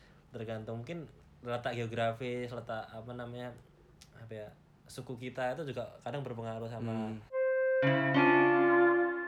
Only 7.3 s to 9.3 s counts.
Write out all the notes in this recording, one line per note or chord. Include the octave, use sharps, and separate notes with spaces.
C5
C#3 E4
C#4 D4 F4 G#5